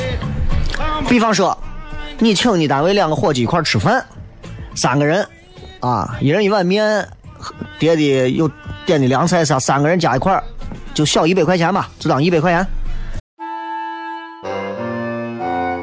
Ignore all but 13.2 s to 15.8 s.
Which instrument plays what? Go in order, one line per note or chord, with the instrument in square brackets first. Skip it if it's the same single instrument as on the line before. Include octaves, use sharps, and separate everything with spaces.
[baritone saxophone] E4 [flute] A5
[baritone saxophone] G2 [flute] C5
[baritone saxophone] A#2 [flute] D5
[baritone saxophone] F2 [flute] F#5